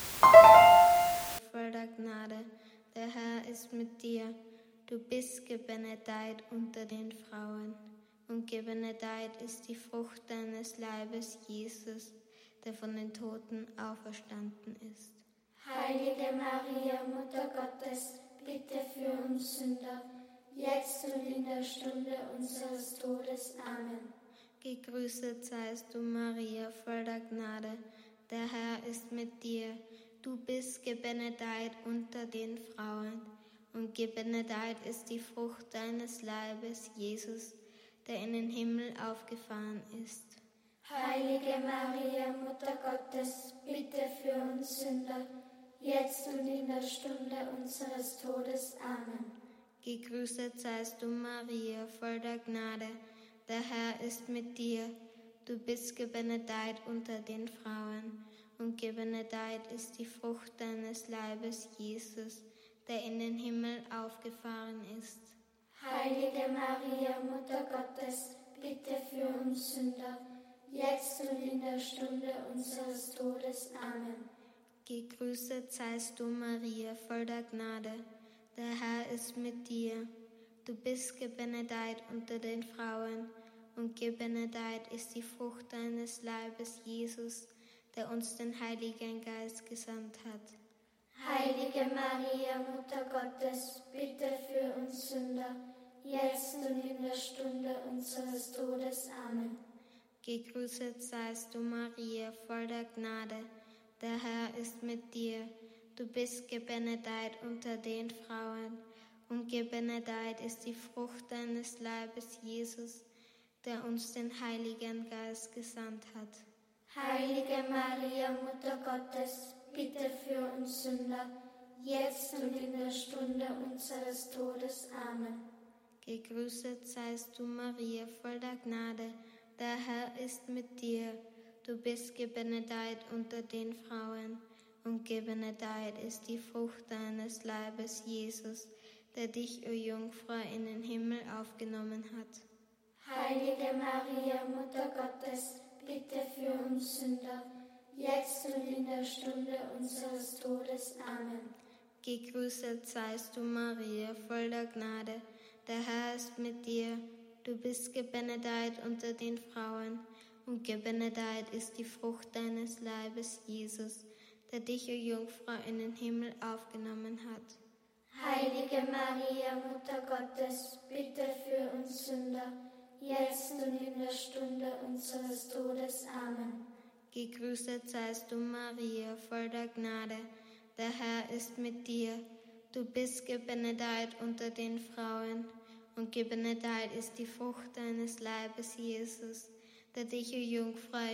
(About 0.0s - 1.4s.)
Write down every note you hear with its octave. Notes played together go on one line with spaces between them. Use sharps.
C6
E5
A5
F5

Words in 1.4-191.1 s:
voll der Gnade. Der Herr ist mit dir. Du bist gebenedeit unter den Frauen. Und gebenedeit ist die Frucht deines Leibes, Jesus, der von den Toten auferstanden ist. Heilige Maria, Mutter Gottes, bitte für uns Sünder, jetzt und in der Stunde unseres Todes. Amen. Gegrüßet seist du, Maria, voll der Gnade. Der Herr ist mit dir. Du bist gebenedeit unter den Frauen. Und gebenedeit ist die Frucht deines Leibes, Jesus, der in den Himmel aufgefahren ist. Heilige Maria, Mutter Gottes, bitte für uns Sünder, jetzt und in der Stunde unseres Todes. Amen. Gegrüßet seist du, Maria, voll der Gnade. Der Herr ist mit dir. Du bist gebenedeit unter den Frauen. Und gebenedeit ist die Frucht deines Leibes, Jesus, der in den Himmel aufgefahren ist. Heilige Maria, Mutter Gottes, bitte für uns Sünder, jetzt und in der Stunde unseres Todes. Amen. Gegrüßet seist du, Maria, voll der Gnade. Der Herr ist mit dir. Du bist gebenedeit unter den Frauen, und gebenedeit ist die Frucht deines Leibes, Jesus, der uns den Heiligen Geist gesandt hat. Heilige Maria, Mutter Gottes, bitte für uns Sünder, jetzt und in der Stunde unseres Todes. Amen. Gegrüßet seist du, Maria, voll der Gnade. Der Herr ist mit dir. Du bist gebenedeit unter den Frauen, und gebenedeit ist die Frucht deines Leibes, Jesus, der uns den Heiligen Geist gesandt hat. Heilige Maria, Mutter Gottes, bitte für uns Sünder, jetzt und in der Stunde unseres Todes. Amen. Gegrüßet seist du, Maria, voll der Gnade. Der Herr ist mit dir. Du bist gebenedeit unter den Frauen, und gebenedeit ist die Frucht deines Leibes, Jesus, der dich, o Jungfrau, in den Himmel aufgenommen hat. Heilige Maria, Mutter Gottes, bitte für uns Sünder, jetzt und in der Stunde unseres Todes. Amen. Gegrüßet seist du, Maria, voll der Gnade. Der Herr ist mit dir. Du bist gebenedeit unter den Frauen, und gebenedeit ist die Frucht deines Leibes, Jesus, der dich, o Jungfrau, in den Himmel aufgenommen hat. Heilige Maria, Mutter Gottes, bitte für uns Sünder, jetzt und in der Stunde unseres Todes. Amen. Gegrüßet seist du, Maria, voll der Gnade. Der Herr ist mit dir. Du bist gebenedeit unter den Frauen, und gebenedeit ist die Frucht deines Leibes, Jesus, der dich, o Jungfrau,